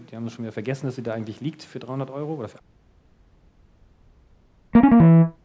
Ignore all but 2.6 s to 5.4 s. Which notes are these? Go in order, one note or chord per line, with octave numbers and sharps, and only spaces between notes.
A#3
C#4
A#3
E3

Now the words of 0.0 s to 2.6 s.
Die haben schon wieder vergessen, dass sie da eigentlich liegt für 300 Euro oder für